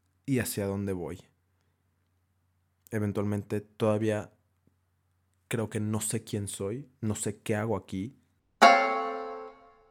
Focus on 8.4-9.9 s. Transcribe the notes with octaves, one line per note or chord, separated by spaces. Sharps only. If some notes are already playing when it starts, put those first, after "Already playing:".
C4 A4 C#5 F5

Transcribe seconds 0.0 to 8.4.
y hacia dónde voy. Eventualmente todavía creo que no sé quién soy, no sé qué hago aquí,